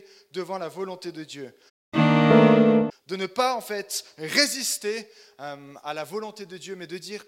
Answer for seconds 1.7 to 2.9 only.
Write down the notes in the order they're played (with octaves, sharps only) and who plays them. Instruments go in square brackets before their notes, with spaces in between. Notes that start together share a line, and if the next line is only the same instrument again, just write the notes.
[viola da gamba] D#3 A#3 D4
[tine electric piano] A3 A#4 B4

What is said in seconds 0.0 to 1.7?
devant la volonté de Dieu.